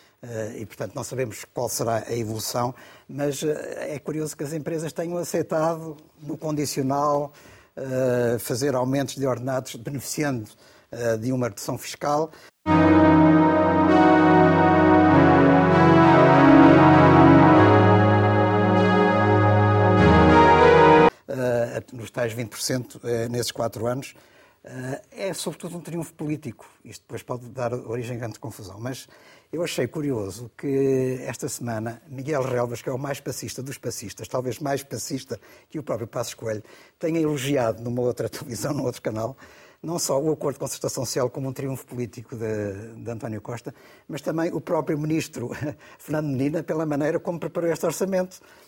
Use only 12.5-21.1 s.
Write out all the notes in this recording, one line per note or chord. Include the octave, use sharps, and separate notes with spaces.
F#2 E3 D#4
F#4
F#2 C#3 E3
E4
D#4
C#4
D#4
E4
G#2 F#3 G#4
G#4
E2 D#3 F#3 G#4
A#4
B4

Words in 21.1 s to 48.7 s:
uh, nos tais 20% uh, nesses quatro anos, é sobretudo um triunfo político. Isto depois pode dar origem a grande confusão. Mas eu achei curioso que esta semana Miguel Relvas, que é o mais passista dos passistas, talvez mais passista que o próprio Passos Coelho, tenha elogiado numa outra televisão, num outro canal, não só o acordo de concertação social como um triunfo político de, de António Costa, mas também o próprio ministro Fernando Menina pela maneira como preparou este orçamento.